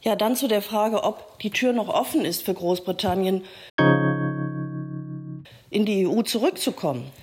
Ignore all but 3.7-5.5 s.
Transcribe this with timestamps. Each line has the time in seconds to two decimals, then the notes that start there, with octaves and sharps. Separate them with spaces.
3.78 C#3 F3 D#4 C#6 G6 G#6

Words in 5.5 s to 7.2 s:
in die EU zurückzukommen.